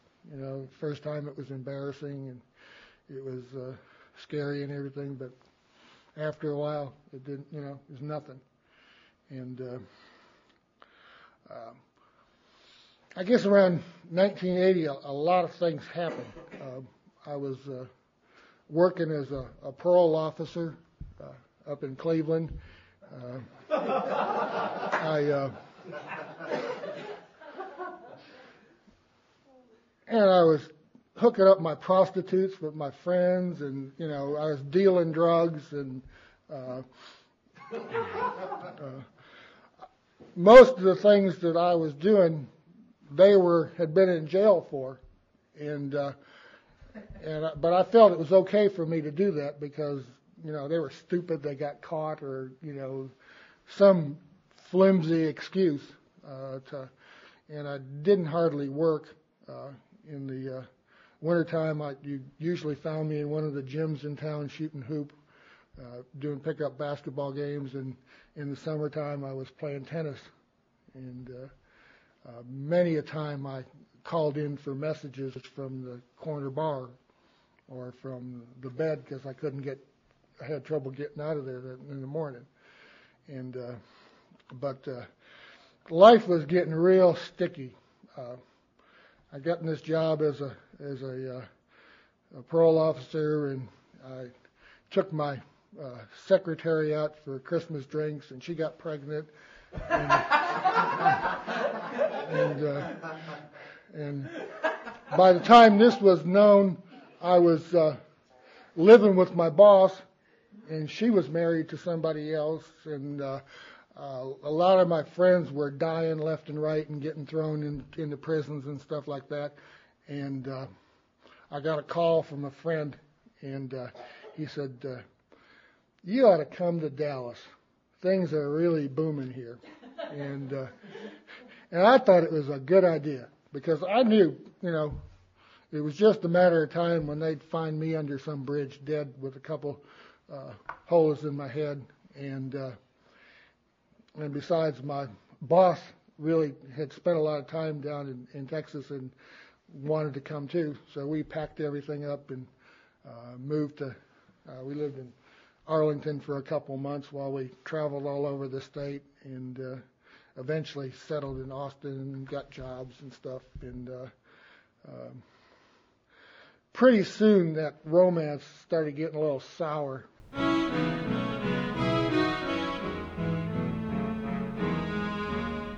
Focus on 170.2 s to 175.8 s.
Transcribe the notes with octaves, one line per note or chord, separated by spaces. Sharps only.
C#2 B2 F#3 C#4 E4
D#2 C#3 E3 B3 D#4
C#2 B2 F#3 A3 C#4
C#2 C#3 F#3 G#3 B3
C#2 B2 F#3 E4 G#4
F#2 E3 D#4 F#4
F#2 E3 C#4 E4
E2 D#3 F#3 G#3
G#2 E3 G#3
E2 B2 F#3 A3
D#2 C#3 F#3
C#2 C#3 F#3
E2 D#3 F#3 G#3
G#2 F#3
D#2 C#3 F#3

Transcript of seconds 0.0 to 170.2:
You know, first time it was embarrassing and it was uh, scary and everything, but after a while, it didn't, you know, it was nothing. And uh, uh, I guess around 1980, a, a lot of things happened. Uh, I was uh, working as a, a parole officer uh, up in Cleveland. Uh, I uh, and I was hooking up my prostitutes with my friends, and you know, I was dealing drugs, and uh, uh, most of the things that I was doing, they were had been in jail for, and and but I felt it was okay for me to do that because you know they were stupid, they got caught, or you know, some flimsy excuse uh, to, and I didn't hardly work uh, in the uh, wintertime, I, you usually found me in one of the gyms in town shooting hoop, uh, doing pickup basketball games, and in the summertime I was playing tennis. And uh, uh, many a time I called in for messages from the corner bar or from the bed because I couldn't get, I had trouble getting out of there in the morning. And uh, but uh, life was getting real sticky. Uh, I got in this job as a as a, uh, a parole officer, and I took my uh, secretary out for Christmas drinks, and she got pregnant. And, and, uh, and by the time this was known, I was uh, living with my boss, and she was married to somebody else, and uh, uh, a lot of my friends were dying left and right and getting thrown in, into prisons and stuff like that. And uh, I got a call from a friend, and uh, he said, uh, "You ought to come to Dallas. Things are really booming here." And uh, and I thought it was a good idea because I knew, you know, it was just a matter of time when they'd find me under some bridge dead with a couple uh, holes in my head. And uh, and besides, my boss really had spent a lot of time down in, in Texas and wanted to come too. So we packed everything up and uh, moved to. Uh, we lived in Arlington for a couple months while we traveled all over the state and uh, eventually settled in Austin and got jobs and stuff. And uh, um, pretty soon that romance started getting a little sour.